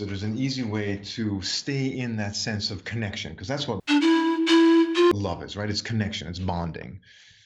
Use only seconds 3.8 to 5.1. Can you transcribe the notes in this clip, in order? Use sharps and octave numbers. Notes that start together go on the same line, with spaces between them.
D4
E4
E4
F4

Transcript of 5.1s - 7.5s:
love is, right? It's connection, it's bonding,